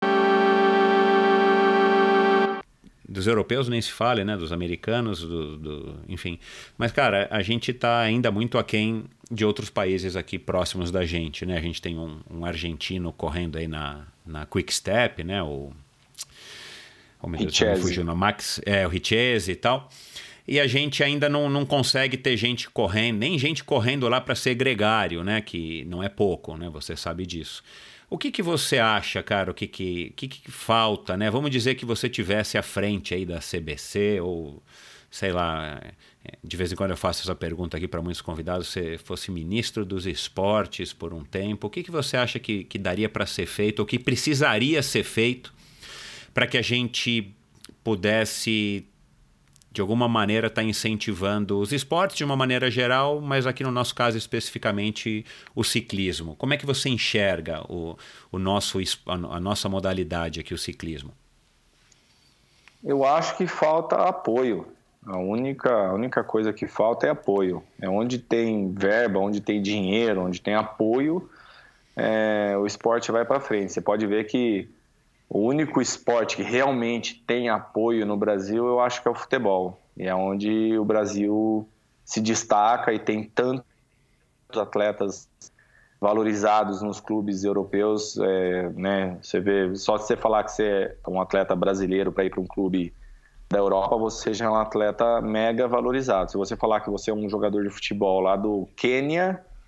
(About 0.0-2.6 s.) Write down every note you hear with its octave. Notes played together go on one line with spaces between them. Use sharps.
G3 A3 C#4 G4